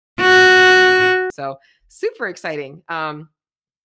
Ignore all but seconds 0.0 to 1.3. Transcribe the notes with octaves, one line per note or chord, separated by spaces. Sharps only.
F#4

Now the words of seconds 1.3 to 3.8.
So super exciting. Um,